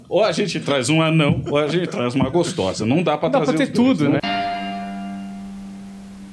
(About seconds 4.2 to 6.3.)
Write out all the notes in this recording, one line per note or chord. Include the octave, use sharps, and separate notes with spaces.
G3 D4 F5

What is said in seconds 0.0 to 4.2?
Ou a gente traz um anão, ou a gente traz uma gostosa. Não dá pra Não dá trazer pra os ter dois, tudo, não né?